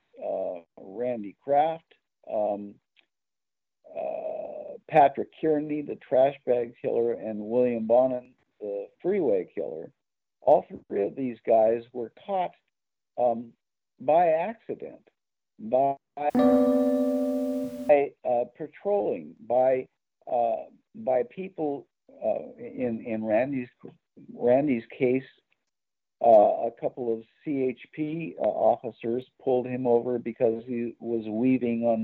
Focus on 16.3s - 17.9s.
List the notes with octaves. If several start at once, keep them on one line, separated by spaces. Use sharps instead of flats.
B3 C4 D5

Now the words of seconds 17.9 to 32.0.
uh, patrolling, by uh, by people. Uh, in in Randy's Randy's case, uh, a couple of CHP uh, officers pulled him over because he was weaving on